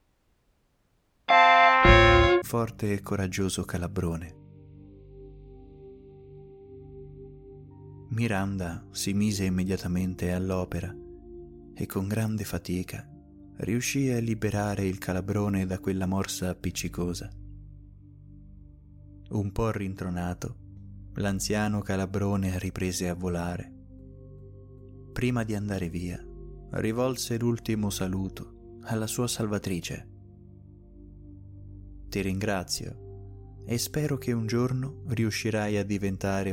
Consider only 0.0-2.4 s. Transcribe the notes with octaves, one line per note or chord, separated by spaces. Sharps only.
C4 F5 A5
A1 D2 F4 C#5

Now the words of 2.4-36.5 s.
forte e coraggioso calabrone. Miranda si mise immediatamente all'opera e con grande fatica riuscì a liberare il calabrone da quella morsa appiccicosa. Un po' rintronato, l'anziano calabrone riprese a volare. Prima di andare via, rivolse l'ultimo saluto alla sua salvatrice. Ti ringrazio e spero che un giorno riuscirai a diventare